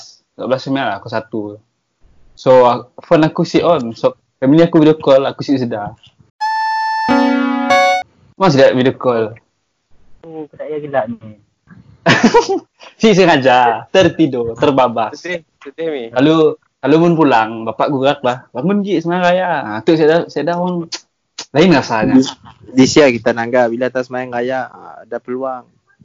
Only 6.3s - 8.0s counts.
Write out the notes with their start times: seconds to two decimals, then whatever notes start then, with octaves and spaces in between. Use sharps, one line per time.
6.41 A5
7.09 B3 C#4
7.70 C#5 F#5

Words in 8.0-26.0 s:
Mas sedap video call. Oh, saya gila ni. Si sengaja, tertidur, terbabas. Sedih, sedih mi. Lalu, lalu pun pulang, bapak gugat lah. Bangun Ji, semangat raya. Ha, tu saya dah, saya dah orang, lain rasanya. Di sia kita nangga bila atas sembahyang raya ah, ada peluang.